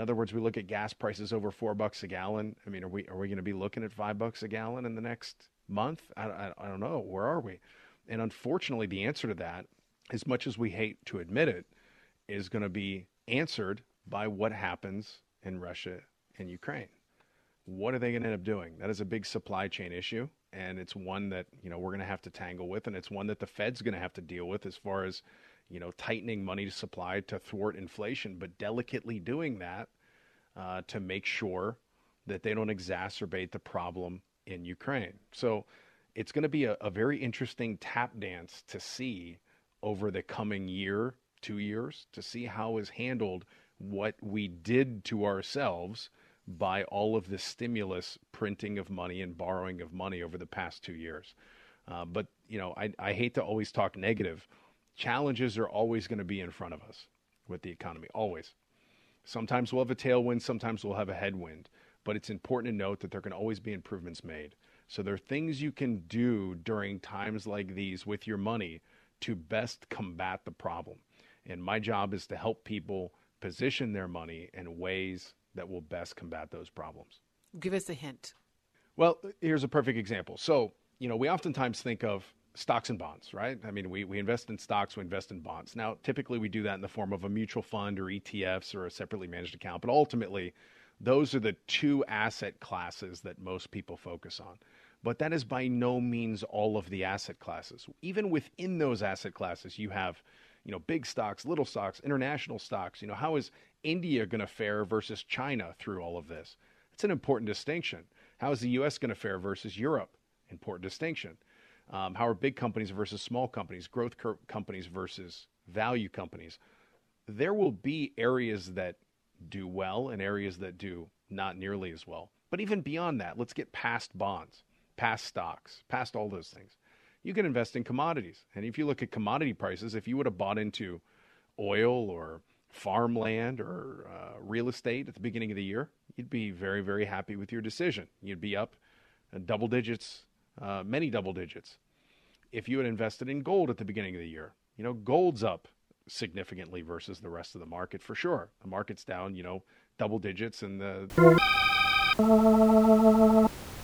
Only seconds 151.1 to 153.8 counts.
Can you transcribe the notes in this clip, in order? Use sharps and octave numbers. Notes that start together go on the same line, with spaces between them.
E3 F4
G5 D#6
A3